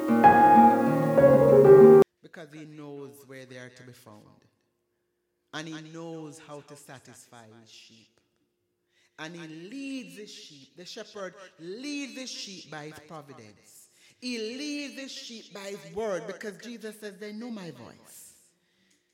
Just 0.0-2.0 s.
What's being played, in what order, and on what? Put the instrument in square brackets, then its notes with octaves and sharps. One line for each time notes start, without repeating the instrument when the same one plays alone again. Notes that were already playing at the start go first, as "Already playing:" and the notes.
Already playing: [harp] C#4 D#4 F4
A#2
[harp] F3 [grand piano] G#5
[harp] D#4
A#3
C#4
D#3
C#4
[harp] C#3 [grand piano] C#5
[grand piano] C5
[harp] G#3
[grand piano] A#4
[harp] C4 [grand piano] G#4
[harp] D#3 [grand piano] G4
[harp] A#3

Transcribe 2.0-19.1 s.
because he knows where they are to be found and he knows how to satisfy his sheep. And he leads his sheep. The shepherd leads his sheep by his providence. He leads his sheep by his word because Jesus says they know my voice.